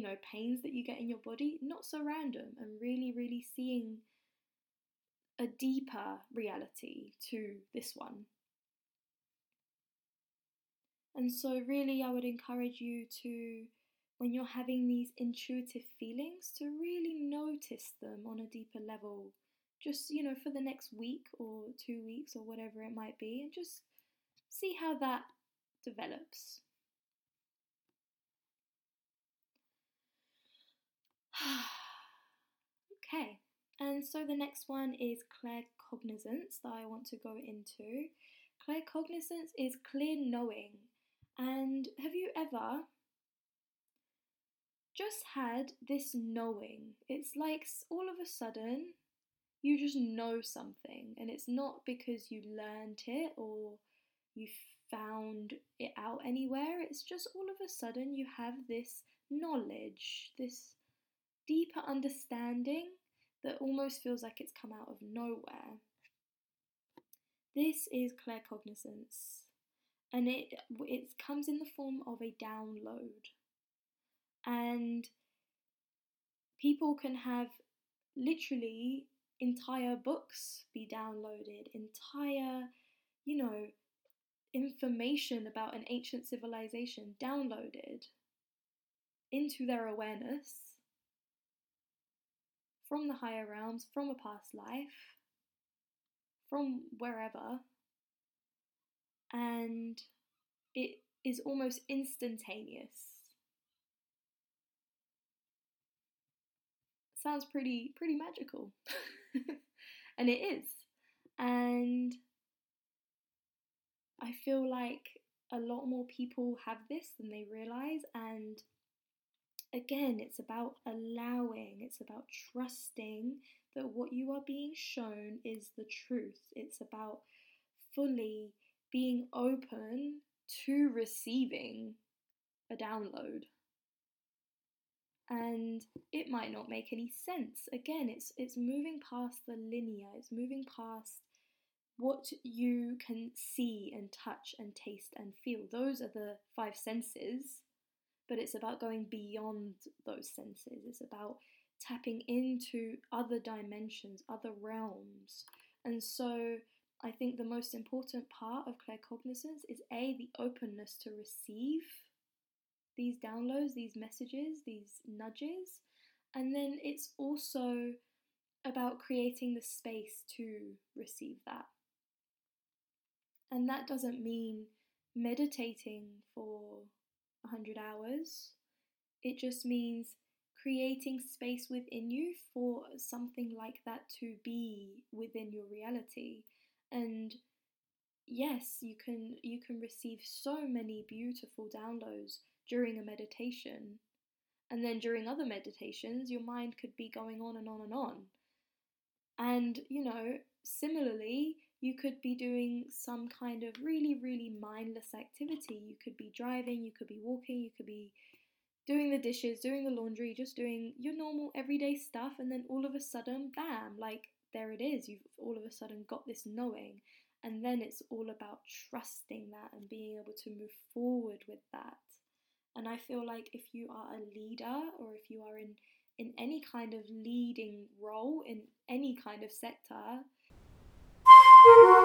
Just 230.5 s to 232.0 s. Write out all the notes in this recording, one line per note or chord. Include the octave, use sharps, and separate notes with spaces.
C6
A#4
F#4